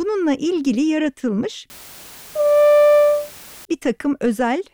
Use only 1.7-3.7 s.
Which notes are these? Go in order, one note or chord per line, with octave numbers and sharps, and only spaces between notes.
D5